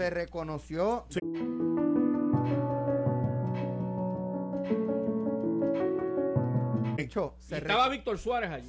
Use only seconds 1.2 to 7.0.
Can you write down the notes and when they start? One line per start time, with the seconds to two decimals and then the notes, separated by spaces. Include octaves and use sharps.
1.22 E3
1.40 B3
1.60 E3
1.77 D4
1.96 B3
2.14 D4
2.33 B2
2.51 C#4
2.70 C#4
2.88 C#4
3.06 B2
3.24 B2
3.43 F#3
3.61 C#4
3.80 F#3
3.97 F#3
4.15 F#3
4.34 C#4
4.53 C#4
4.70 A3
4.88 C#4
5.07 A3
5.26 C#4
5.43 E3
5.62 C#4
5.80 F#4
5.99 F#4
6.17 C#4
6.36 B2
6.54 B2
6.73 A2